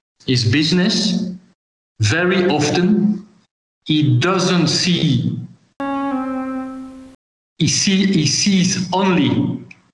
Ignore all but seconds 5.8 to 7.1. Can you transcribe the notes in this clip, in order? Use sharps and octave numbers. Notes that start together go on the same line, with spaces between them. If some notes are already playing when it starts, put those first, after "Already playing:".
Already playing: C#4
C4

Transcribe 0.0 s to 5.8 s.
his business, very often he doesn't see